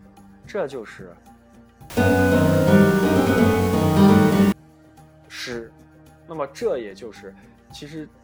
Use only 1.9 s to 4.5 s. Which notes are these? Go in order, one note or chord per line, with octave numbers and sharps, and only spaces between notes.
F#2 B3
D#3 C4
F#3 G3
F#2 D#4
C4
B3
F#2 A3
D#3
G3
F#3 A3
G3